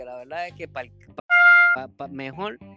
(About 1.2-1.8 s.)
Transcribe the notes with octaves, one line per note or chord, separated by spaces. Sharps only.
F5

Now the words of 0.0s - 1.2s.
la verdad es que pa-